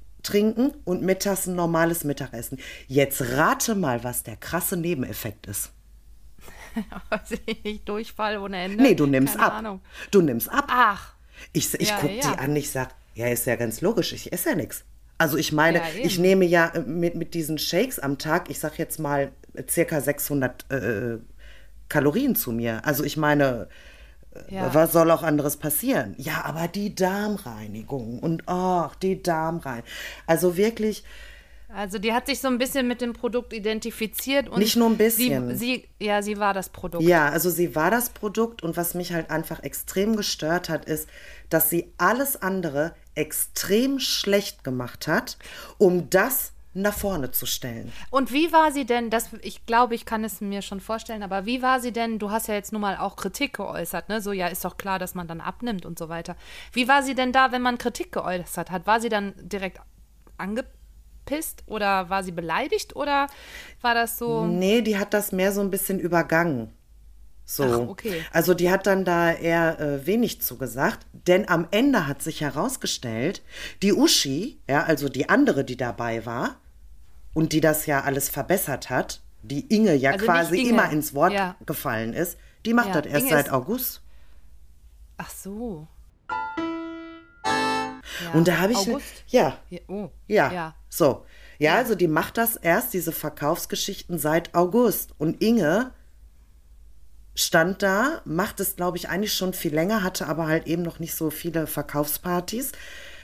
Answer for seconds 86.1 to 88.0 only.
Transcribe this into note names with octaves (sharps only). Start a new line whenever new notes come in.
A5 B5 F6
E4
G#1 C4 G4 A4 G#6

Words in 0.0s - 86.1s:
trinken und mittags ein normales Mittagessen. Jetzt rate mal, was der krasse Nebeneffekt ist. Ich Durchfall ohne Ende. Nee, du nimmst Keine ab. Ahnung. Du nimmst ab. Ach, Ich, ich Ja, guck ja. die an, ich sag, ja, ist ja ganz logisch, ich esse ja nichts. Also ich meine, Ja, ich nehme ja äh, mit, mit diesen Shakes am Tag, ich sag jetzt mal äh, circa 600 äh, Kalorien zu mir. Also ich meine, äh, Ja. was soll auch anderes passieren? Ja, aber die Darmreinigung und ach, die Darmreinigung. Also wirklich, also die hat sich so ein bisschen mit dem Produkt identifiziert und Nicht nur ein bisschen. Sie, sie, ja, sie war das Produkt. Ja, also sie war das Produkt und was mich halt einfach extrem gestört hat, ist, dass sie alles andere extrem schlecht gemacht hat, um das nach vorne zu stellen. Und wie war sie denn, das, ich glaube, ich kann es mir schon vorstellen, aber wie war sie denn, du hast ja jetzt nun mal auch Kritik geäußert, ne? So, ja, ist doch klar, dass man dann abnimmt und so weiter. Wie war sie denn da, wenn man Kritik geäußert hat? War sie dann direkt angepisst oder war sie beleidigt oder war das so? Nee, die hat das mehr so ein bisschen übergangen. So. Ach, okay. Also die hat dann da eher äh, wenig zugesagt, denn am Ende hat sich herausgestellt, die Uschi, ja, also die andere, die dabei war, und die das ja alles verbessert hat, die Inge ja Also quasi Inge, immer ins Wort ja. gefallen ist, die macht Ja, das erst Inge seit August. Ach so.